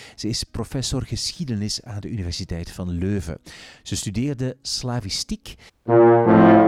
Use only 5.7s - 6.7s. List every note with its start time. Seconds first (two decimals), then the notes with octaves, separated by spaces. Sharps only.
5.88 A#2
6.26 F2 A2 F3